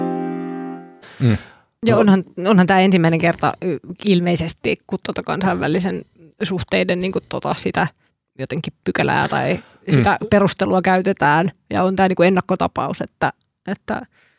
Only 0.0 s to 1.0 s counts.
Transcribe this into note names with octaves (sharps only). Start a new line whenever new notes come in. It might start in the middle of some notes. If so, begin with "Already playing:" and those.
Already playing: F3 C4 D#4 G4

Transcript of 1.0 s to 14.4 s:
Mm. Ja onhan, onhan tämä ensimmäinen kerta ilmeisesti, kun tota kansainvälisen suhteiden niin tota sitä jotenkin pykälää tai sitä mm. perustelua käytetään. Ja on tämä niin ennakkotapaus, että, että